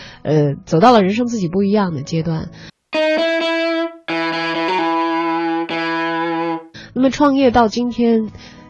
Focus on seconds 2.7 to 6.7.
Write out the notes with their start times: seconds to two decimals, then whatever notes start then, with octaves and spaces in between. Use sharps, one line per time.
2.94 D#4
3.18 E4
3.41 E4
4.10 E3
4.33 E3
4.55 E3
4.68 F#3
4.78 E3
5.71 E3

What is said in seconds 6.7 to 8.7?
那么创业到今天，